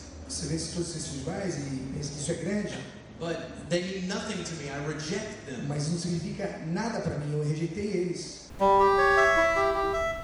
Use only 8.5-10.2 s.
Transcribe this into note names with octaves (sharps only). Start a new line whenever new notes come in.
G3
G4
C#5
E5
E4
G4
G4
E5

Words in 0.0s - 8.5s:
você vê todos esses festivais e pensa que isso é grande, but they mean nothing to me. I reject them. mas não significa nada para mim, eu rejeitei eles.